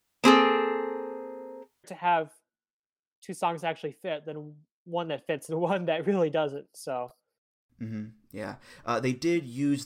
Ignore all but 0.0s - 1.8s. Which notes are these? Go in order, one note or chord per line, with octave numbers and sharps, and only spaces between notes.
A#3 C4 G#4 A4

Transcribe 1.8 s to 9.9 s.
to have two songs actually fit than one that fits and one that really doesn't. So. Mm-hmm. Yeah, uh, they did use